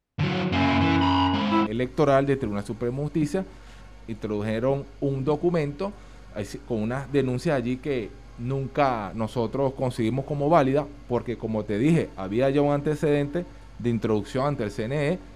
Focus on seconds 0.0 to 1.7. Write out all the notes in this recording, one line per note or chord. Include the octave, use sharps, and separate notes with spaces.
D3 F#3
F#2 A#3 E4
E3
A#5 B5
G#3 F#4
E4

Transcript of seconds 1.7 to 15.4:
electoral del Tribunal Supremo de Justicia, introdujeron un documento con unas denuncias allí que nunca nosotros conseguimos como válida, porque como te dije, había ya un antecedente de introducción ante el CNE